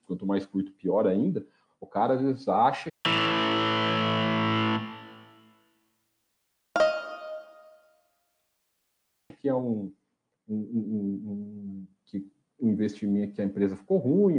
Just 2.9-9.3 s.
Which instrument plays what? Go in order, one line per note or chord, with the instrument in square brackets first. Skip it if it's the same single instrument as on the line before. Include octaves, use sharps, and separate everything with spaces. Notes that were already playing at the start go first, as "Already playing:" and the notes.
[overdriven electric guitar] A2 E3
[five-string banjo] D#5 F5